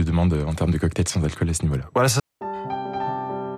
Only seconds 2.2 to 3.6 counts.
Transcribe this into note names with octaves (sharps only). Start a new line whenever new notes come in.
G3 A5
C3
G5
G3
G5
A5
C3
G3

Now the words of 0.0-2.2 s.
demandes en termes de cocktails sans alcool à ce niveau-là. Voilà, ça